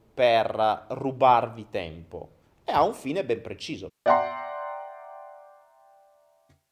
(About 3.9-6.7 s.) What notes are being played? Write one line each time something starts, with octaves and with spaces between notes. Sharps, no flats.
D5 E5 F#5 G5 A#5 C6